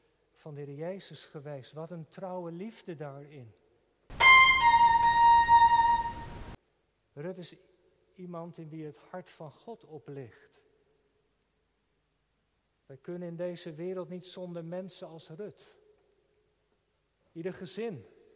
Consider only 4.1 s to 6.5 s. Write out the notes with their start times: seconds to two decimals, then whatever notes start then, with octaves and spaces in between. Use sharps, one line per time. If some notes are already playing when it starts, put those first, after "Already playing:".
4.21 C6
4.61 A#5
5.03 A#5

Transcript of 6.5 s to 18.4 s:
Rut is iemand in wie het hart van God oplicht. Wij kunnen in deze wereld niet zonder mensen als Rut. Ieder gezin,